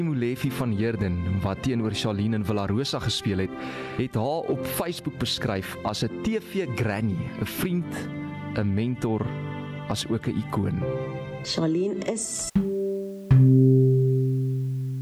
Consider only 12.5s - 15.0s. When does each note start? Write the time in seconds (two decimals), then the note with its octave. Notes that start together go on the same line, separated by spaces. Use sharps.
12.56 G3
13.31 C3